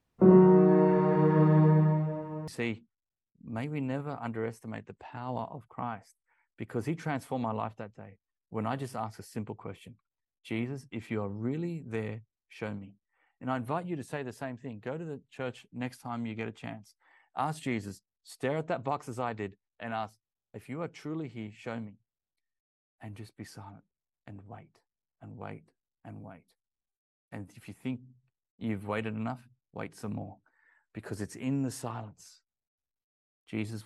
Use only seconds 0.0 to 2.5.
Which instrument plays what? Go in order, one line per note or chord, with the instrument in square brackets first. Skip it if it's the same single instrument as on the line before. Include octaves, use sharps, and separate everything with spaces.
[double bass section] D#3 [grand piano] F#3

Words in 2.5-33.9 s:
see, may we never underestimate the power of Christ because he transformed my life that day when I just asked a simple question Jesus, if you are really there, show me. And I invite you to say the same thing. Go to the church next time you get a chance. Ask Jesus, stare at that box as I did, and ask, if you are truly here, show me. And just be silent and wait and wait and wait. And if you think you've waited enough, wait some more because it's in the silence. Jesus